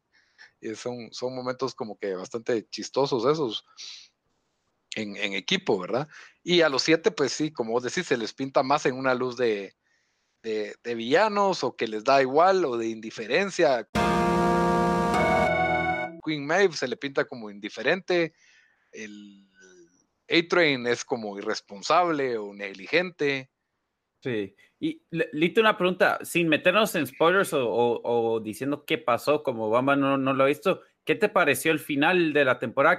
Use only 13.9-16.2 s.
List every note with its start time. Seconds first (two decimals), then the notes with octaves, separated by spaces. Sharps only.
13.95 C2 F3 G#3 A#3
15.14 E2 B2 F#5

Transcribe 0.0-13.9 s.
y son, son momentos como que bastante chistosos esos en, equipo, ¿verdad? Y a los siete, pues sí, como vos decís, se les pinta más en una luz de, de, villanos o que les da igual o de indiferencia.